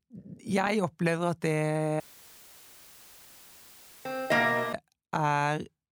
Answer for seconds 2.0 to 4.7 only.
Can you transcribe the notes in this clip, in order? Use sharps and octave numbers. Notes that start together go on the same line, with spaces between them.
C4
B2 A#3 D#5